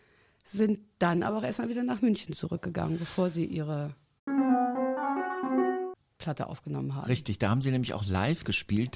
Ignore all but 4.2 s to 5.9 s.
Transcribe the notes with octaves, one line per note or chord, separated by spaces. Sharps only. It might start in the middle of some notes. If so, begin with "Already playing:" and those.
C#4
C4
B3
C4
D4
C#4
F#4
F#4
C4
F#4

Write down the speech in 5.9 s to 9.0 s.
Platte aufgenommen haben. Richtig, da haben sie nämlich auch live gespielt.